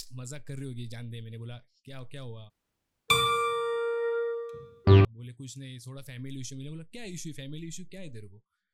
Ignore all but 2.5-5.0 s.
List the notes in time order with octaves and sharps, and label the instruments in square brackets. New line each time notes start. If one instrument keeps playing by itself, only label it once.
[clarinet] A#4 [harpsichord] D6
[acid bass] G2 [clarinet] G4